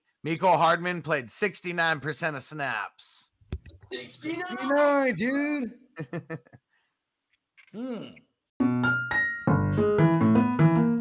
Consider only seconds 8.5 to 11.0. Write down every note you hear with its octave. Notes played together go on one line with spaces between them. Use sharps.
B2
F6
A#6
G1
G#3
E3
A2
B3
E3
A#3